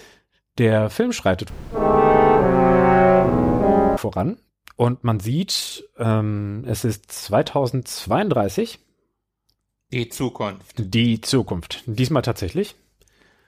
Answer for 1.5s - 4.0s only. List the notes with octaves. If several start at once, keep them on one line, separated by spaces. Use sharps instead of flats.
D3 D#3 G#3 A3 B3 G4
C3 F#3
B1 E2 A2
F#2 G3 G#3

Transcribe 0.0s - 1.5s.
Der Film schreitet